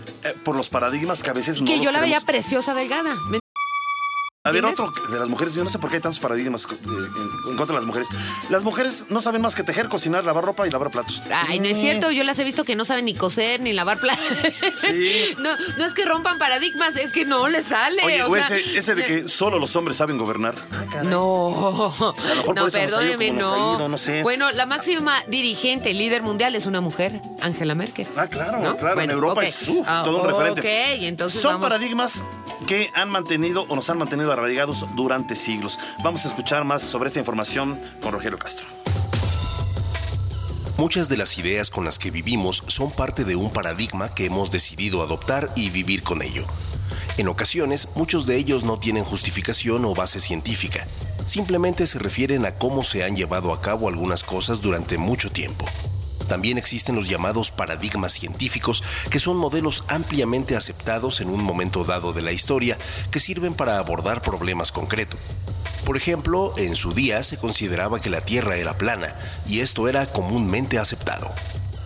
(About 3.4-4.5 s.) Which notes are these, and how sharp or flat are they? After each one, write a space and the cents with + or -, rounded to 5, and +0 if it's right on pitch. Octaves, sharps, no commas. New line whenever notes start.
D6 -45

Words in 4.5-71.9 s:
A ver, otro de las mujeres, yo no sé por qué hay tantos paradigmas eh, en, en contra de las mujeres. Las mujeres no saben más que tejer, cocinar, lavar ropa y lavar platos. Ay, no es Mm. cierto, yo las he visto que no saben ni coser ni lavar platos. Sí. No, no es que rompan paradigmas, es que no les sale. Oye, o o sea, ese, ese de que solo los hombres saben gobernar. No, a lo mejor por no, eso nos ha ido perdóneme, no. ido, no sé. Bueno, la máxima dirigente, líder mundial es una mujer, Angela Merkel. Ah, claro, ¿No? claro. Bueno, en Europa es uh, Ah, todo un referente. Ok, entonces Son vamos. paradigmas que han mantenido o nos han mantenido arraigados durante siglos. Vamos a escuchar más sobre esta información con Rogelio Castro. Muchas de las ideas con las que vivimos son parte de un paradigma que hemos decidido adoptar y vivir con ello. En ocasiones, muchos de ellos no tienen justificación o base científica. Simplemente se refieren a cómo se han llevado a cabo algunas cosas durante mucho tiempo. También existen los llamados paradigmas científicos, que son modelos ampliamente aceptados en un momento dado de la historia que sirven para abordar problemas concretos. Por ejemplo, en su día se consideraba que la Tierra era plana y esto era comúnmente aceptado.